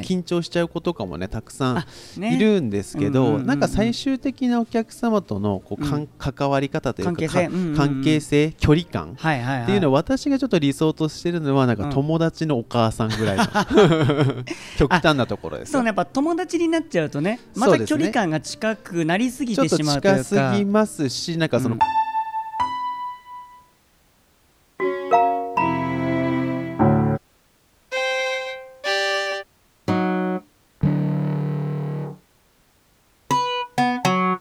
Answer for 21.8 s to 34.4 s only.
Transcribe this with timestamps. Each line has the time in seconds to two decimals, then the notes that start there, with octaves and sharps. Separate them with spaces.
21.81 A5
22.60 B5
24.80 C#4 F#4
25.11 A#4 F5 A#5
25.57 F2 C3 E4 A#5 B5
26.79 D2 A2
27.92 C5 G5
28.84 G4 D5
29.88 F#3 D#4
30.83 D3 F#3 A3 D4
33.31 B4
33.78 B3
34.05 F#3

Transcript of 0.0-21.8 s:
結構緊張しちゃうことかもねたくさんいるんですけど、なんか最終的なお客様とのこうかん、うん関わり方というか関係性。距離感っていうのは私がちょっと理想としてるのはなんかうん。友達のお母さんぐらいの極端なところです。よそうねやっぱ友達になっちゃうとねまた距離感が近くなりすぎてとしまうという近かすぎますしなんかそのうん。